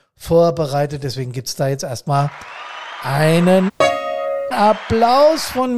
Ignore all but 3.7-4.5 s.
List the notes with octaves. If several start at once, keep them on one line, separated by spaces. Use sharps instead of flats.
C#5 D#5 F5